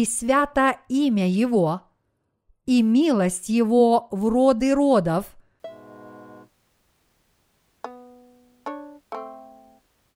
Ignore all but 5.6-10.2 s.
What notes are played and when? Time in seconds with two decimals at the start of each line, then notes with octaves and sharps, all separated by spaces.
5.64 G#2 B2 G#3 E5
7.84 B3
8.66 D4 C#5
9.12 A3 C4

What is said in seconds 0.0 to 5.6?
свято имя Его, и милость Его в роды родов